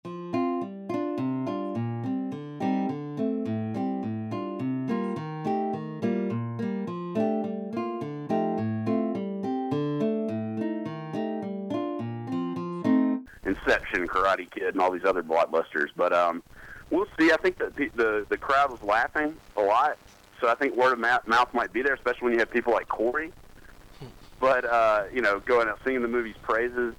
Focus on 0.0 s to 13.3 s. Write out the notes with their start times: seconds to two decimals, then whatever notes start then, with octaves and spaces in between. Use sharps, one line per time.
0.05 F3
0.33 C4 F4
0.61 G3
0.89 D4 F4
1.18 C3
1.46 G3 D4 F4
1.75 A#2
2.04 G3 C4
2.32 D3
2.60 G3 C4 D#4 G4
2.89 D3
3.17 A3 C4
3.45 A2
3.74 G3 C4 G4
4.03 A2
4.31 G3 D4 F4
4.59 C3
4.88 G3 A#3 F4
5.16 D#3
5.45 A3 D#4 G4
5.73 D#3
6.02 G3 A#3 F4
6.30 A#2
6.59 G3 A#3
6.87 F3
7.15 A3 D4 G4
7.44 G3
7.73 A#3 F4
8.01 D3
8.29 F3 A3 D#4 G4
8.58 A2
8.86 A3 C4 F4
9.15 G3
9.43 C4 G4
9.71 D3
10.00 A3 D4
10.28 A2
10.57 A3 D#4
10.85 D#3
11.13 A3 D#4 G4
11.42 G3
11.70 D4 F4
11.99 A#2
12.27 F3 C4
12.56 F3
12.84 A3 C4 D#4